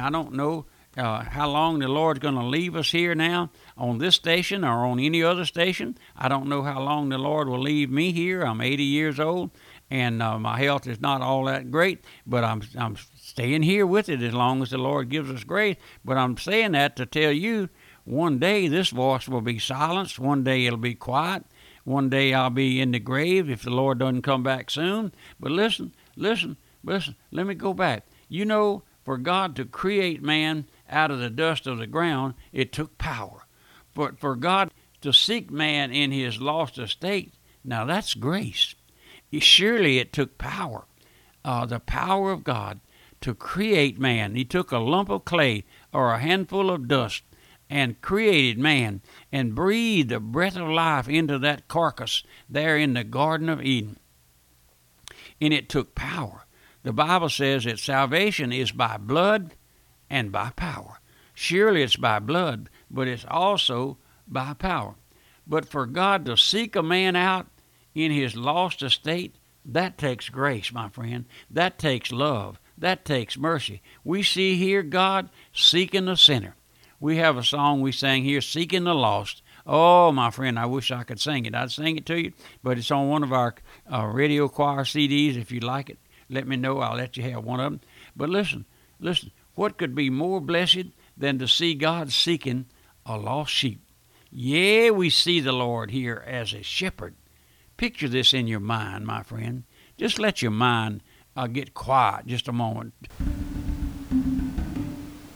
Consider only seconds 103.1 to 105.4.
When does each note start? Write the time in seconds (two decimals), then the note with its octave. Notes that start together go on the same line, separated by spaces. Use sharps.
103.20 C#4
103.27 D4
103.40 D4
103.55 D4
103.68 D4
103.82 C#4
104.11 C4
104.25 C#4
104.39 D4
104.58 D#4
104.76 D4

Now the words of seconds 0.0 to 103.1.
I don't know uh, how long the Lord's going to leave us here now on this station or on any other station. I don't know how long the Lord will leave me here. I'm 80 years old and uh, my health is not all that great, but I'm I'm staying here with it as long as the Lord gives us grace. But I'm saying that to tell you, one day this voice will be silenced. One day it'll be quiet. One day I'll be in the grave if the Lord doesn't come back soon. But listen, listen, listen. Let me go back. You know, for God to create man out of the dust of the ground, it took power. But for God to seek man in his lost estate, now that's grace surely it took power, uh, the power of God, to create man. He took a lump of clay or a handful of dust and created man and breathed the breath of life into that carcass there in the Garden of Eden. And it took power. The Bible says that salvation is by blood and by power. Surely it's by blood, but it's also by power. But for God to seek a man out in his lost estate, that takes grace, my friend. That takes love. That takes mercy. We see here God seeking the sinner. We have a song we sang here, Seeking the Lost. Oh, my friend, I wish I could sing it. I'd sing it to you, but it's on one of our uh, radio choir CDs. If you like it, let me know. I'll let you have one of them. But listen, listen, what could be more blessed than to see God seeking a lost sheep? Yeah, we see the Lord here as a shepherd Picture this in your mind, my friend. Just let your mind uh, get quiet just a moment.